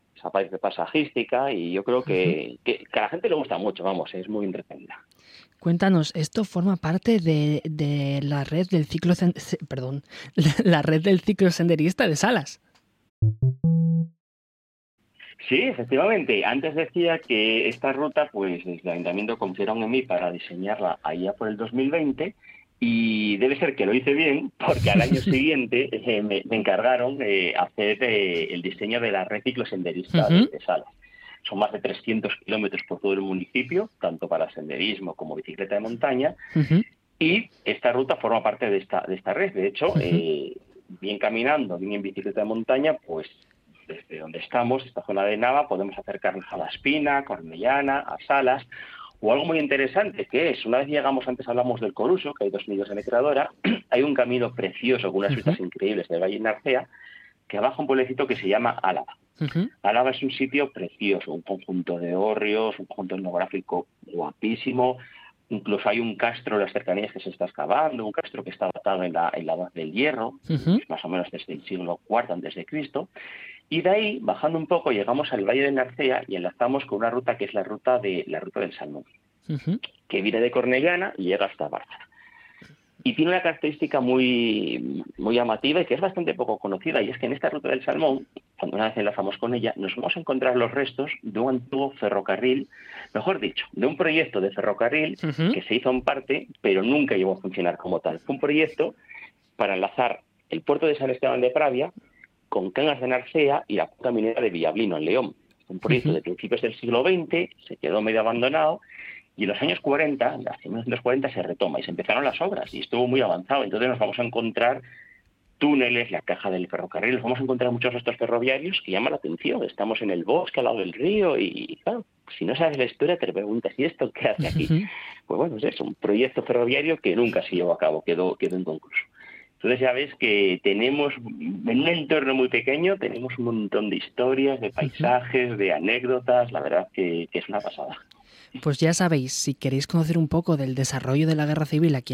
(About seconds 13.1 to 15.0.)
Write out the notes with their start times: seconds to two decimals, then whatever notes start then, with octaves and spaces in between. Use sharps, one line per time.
13.22 A2
13.42 C3
13.64 E3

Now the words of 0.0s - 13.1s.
esa parte pasajística, y yo creo que, que, que a la gente le gusta mucho, vamos, es muy entretenida. Cuéntanos, esto forma parte de, de la red del ciclo perdón, la red del ciclo senderista de Salas.